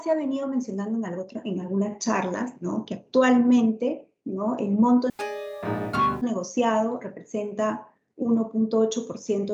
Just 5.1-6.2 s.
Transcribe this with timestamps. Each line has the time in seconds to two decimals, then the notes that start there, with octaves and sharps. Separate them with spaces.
5.19 G#4 D5 D#5 G#5
5.63 A#1 G#2
5.93 D2 B2 G3 F#4 C#6 F6